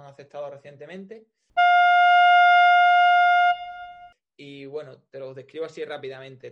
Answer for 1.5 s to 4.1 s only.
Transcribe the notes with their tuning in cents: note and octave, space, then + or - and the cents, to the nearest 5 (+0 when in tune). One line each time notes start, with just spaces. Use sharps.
F5 +25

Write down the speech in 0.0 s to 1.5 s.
han aceptado recientemente.